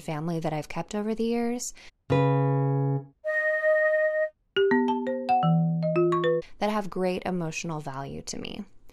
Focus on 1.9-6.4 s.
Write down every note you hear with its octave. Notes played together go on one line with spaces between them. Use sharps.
C#3 B4
D#5
G4
B3
A5
C5
F#5
E3
D#5
F4
C#6
B4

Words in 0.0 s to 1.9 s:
family that I've kept over the years